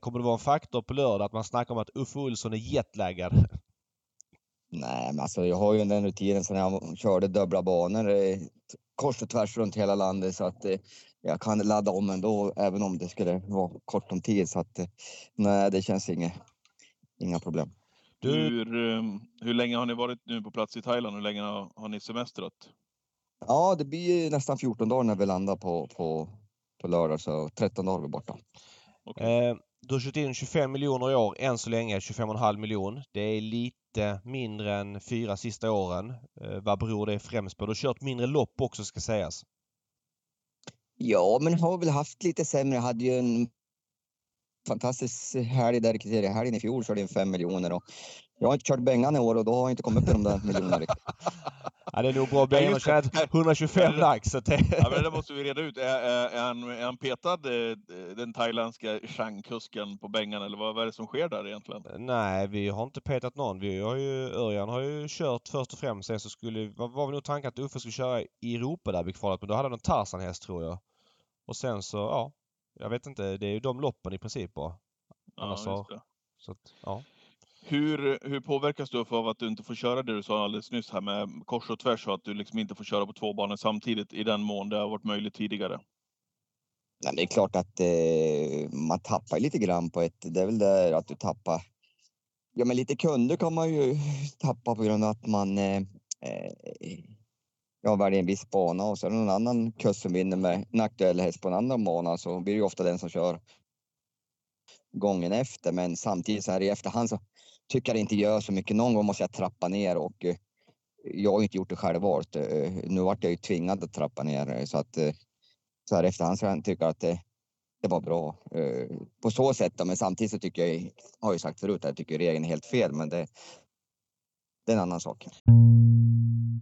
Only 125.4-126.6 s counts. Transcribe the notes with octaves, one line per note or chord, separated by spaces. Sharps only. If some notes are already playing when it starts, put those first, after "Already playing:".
A#2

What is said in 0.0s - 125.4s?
Kommer det vara en faktor på lördag att man snackar om att Uffe Olsson är jetlaggad? Nej, men alltså jag har ju den rutinen sen jag körde dubbla banor eh, kors och tvärs runt hela landet så att eh, jag kan ladda om ändå även om det skulle vara kort om tid. Så att eh, nej, det känns inga, inga problem. Du... Hur, ehm, hur länge har ni varit nu på plats i Thailand? Hur länge har ni semestrat? Ja, det blir nästan 14 dagar när vi landar på, på, på lördag, så 13 dagar är vi borta. Okay. Du har kört in 25 miljoner i år, än så länge 25,5 miljoner. Det är lite mindre än fyra sista åren. Eh, vad beror det främst på? Du har kört mindre lopp också ska sägas. Ja, men har väl haft lite sämre. Jag hade ju en fantastisk helg där kriteriehelgen i fjol körde in fem miljoner och jag har inte kört Bengan i år och då har jag inte kommit upp i de där miljonerna riktigt. Ja, det är nog bra. Har tjänat 125 lax. Det... Ja, men det måste vi reda ut. Är, är, han, är han petad, eh, den thailändska Chang-kusken på Bengan eller vad, vad är det som sker där egentligen? Nej, vi har inte petat någon. Vi har ju, Örjan har ju kört först och främst. Sen så skulle, var, var vi nog tanken att Uffe skulle köra i Europa där kvalat, men då hade han en Tarzan-häst tror jag. Och sen så, ja. Jag vet inte. Det är ju de loppen i princip bara. Annars ja, så, så att, ja. Hur, hur påverkas du av att du inte får köra det du sa alldeles nyss här med kors och tvärs och att du liksom inte får köra på två banor samtidigt i den mån det har varit möjligt tidigare? Nej, det är klart att eh, man tappar lite grann på ett... Det är väl det att du tappar... Ja, men lite kunder kan man ju tappa på grund av att man eh, eh, ja, väljer en viss bana och så är det någon annan kust som vinner med en aktuell häst på en annan bana så blir det ju ofta den som kör gången efter. Men samtidigt så här i efterhand så tycker jag det inte gör så mycket. Någon gång måste jag trappa ner och eh, jag har inte gjort det självvalt. Eh, nu vart jag ju tvingad att trappa ner eh, så att så här efterhand så jag tycka att det, det var bra på så sätt. Men samtidigt så tycker jag, har jag sagt förut, att jag tycker regeln är helt fel. Men det, det är en annan sak.